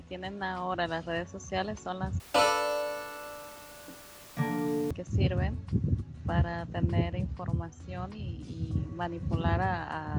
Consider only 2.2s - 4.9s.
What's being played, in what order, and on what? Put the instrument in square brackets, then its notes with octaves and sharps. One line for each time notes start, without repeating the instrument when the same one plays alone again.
[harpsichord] D4 A4 [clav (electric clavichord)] B4 D5 F5
[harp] D3 A#3